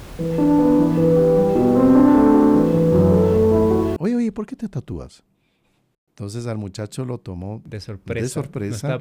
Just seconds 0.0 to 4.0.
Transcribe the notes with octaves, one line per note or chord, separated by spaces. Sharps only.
E3
D4
B3
E3
E3
G4
G3
B2
C4
D4
A3
F#4
E3
E3
F#2
A4
A3
E4
F#4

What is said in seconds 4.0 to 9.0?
Oye, oye, ¿por qué te tatúas? Entonces al muchacho lo tomó de sorpresa. De sorpresa. No estaba